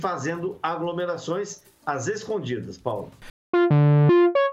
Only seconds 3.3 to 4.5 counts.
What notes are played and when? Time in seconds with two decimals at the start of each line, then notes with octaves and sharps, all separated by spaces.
3.53 F4
3.70 D3
4.09 F4
4.35 C#5